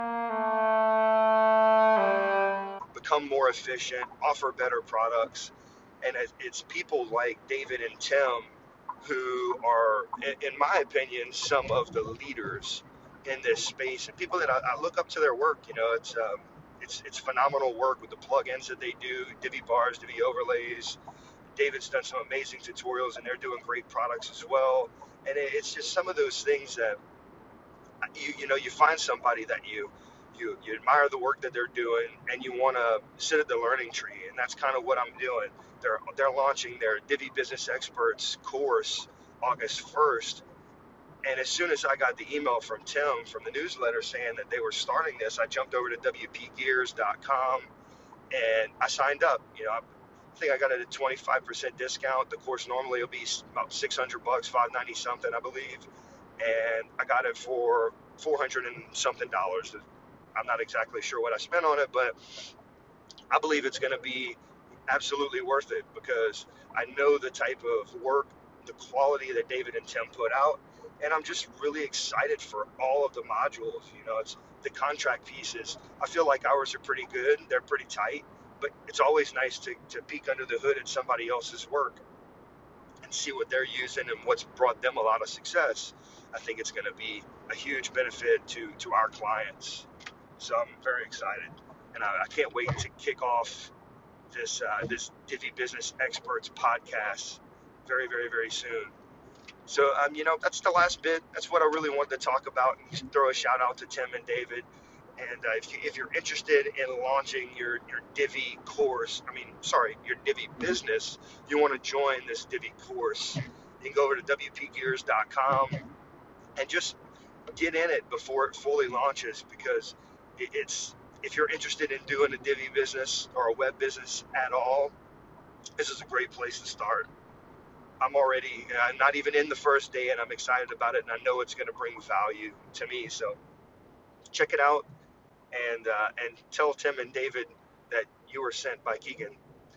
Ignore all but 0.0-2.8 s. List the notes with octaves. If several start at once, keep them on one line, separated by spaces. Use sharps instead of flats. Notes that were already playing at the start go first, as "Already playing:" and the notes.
Already playing: A#3
A3
G3